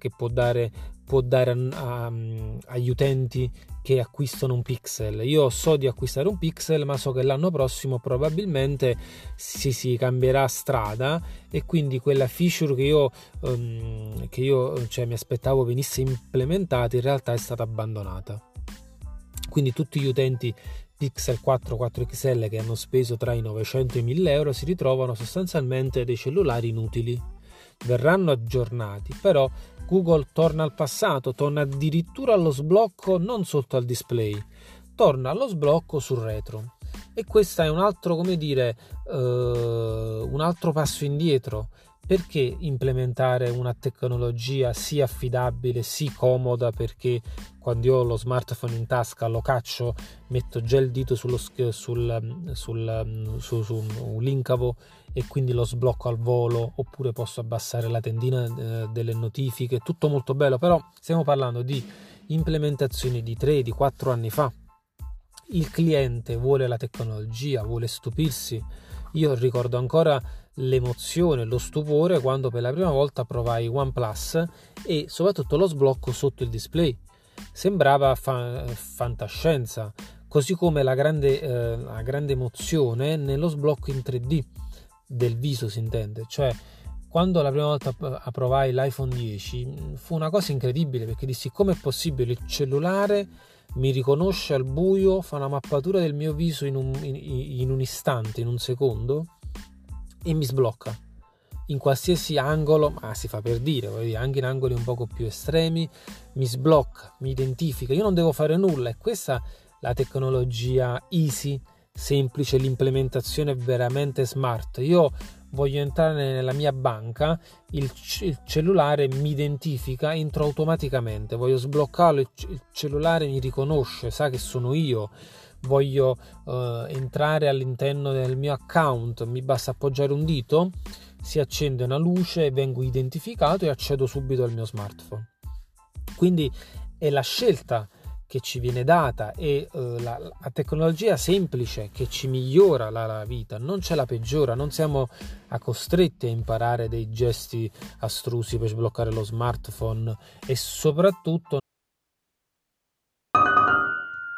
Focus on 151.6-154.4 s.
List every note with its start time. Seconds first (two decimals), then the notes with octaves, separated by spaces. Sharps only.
153.35 D#6
153.46 F#6
153.57 D#6
153.68 F6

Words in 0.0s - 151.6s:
che può dare, può dare a, a, agli utenti che acquistano un pixel. Io so di acquistare un pixel, ma so che l'anno prossimo probabilmente si, si cambierà strada e quindi quella feature che io, um, che io cioè, mi aspettavo venisse implementata in realtà è stata abbandonata. Quindi tutti gli utenti Pixel 4 4XL che hanno speso tra i 900 e i 1000 euro si ritrovano sostanzialmente dei cellulari inutili. Verranno aggiornati, però Google torna al passato, torna addirittura allo sblocco non sotto al display, torna allo sblocco sul retro. E questo è un altro, come dire, uh, un altro passo indietro perché implementare una tecnologia sì affidabile, sì comoda, perché quando io ho lo smartphone in tasca lo caccio, metto già il dito sullo, sul, sul, su, su un linkavo e quindi lo sblocco al volo, oppure posso abbassare la tendina eh, delle notifiche, tutto molto bello, però stiamo parlando di implementazioni di 3, di 4 anni fa. Il cliente vuole la tecnologia, vuole stupirsi. Io ricordo ancora l'emozione, lo stupore quando per la prima volta provai OnePlus e soprattutto lo sblocco sotto il display. Sembrava fa- fantascienza, così come la grande, eh, la grande emozione nello sblocco in 3D del viso si intende, cioè quando la prima volta provai l'iPhone 10 fu una cosa incredibile perché dissi come è possibile il cellulare mi riconosce al buio, fa una mappatura del mio viso in un, in, in un istante, in un secondo e mi sblocca in qualsiasi angolo, ma si fa per dire, dire, anche in angoli un poco più estremi, mi sblocca, mi identifica, io non devo fare nulla e questa è la tecnologia easy, semplice, l'implementazione veramente smart. Io voglio entrare nella mia banca, il, il cellulare mi identifica, entro automaticamente, voglio sbloccarlo, il, il cellulare mi riconosce, sa che sono io voglio uh, entrare all'interno del mio account, mi basta appoggiare un dito, si accende una luce, vengo identificato e accedo subito al mio smartphone. Quindi è la scelta che ci viene data e uh, la, la, tecnologia semplice che ci migliora la, la, vita, non ce la peggiora, non siamo a costretti a imparare dei gesti astrusi per sbloccare lo smartphone e soprattutto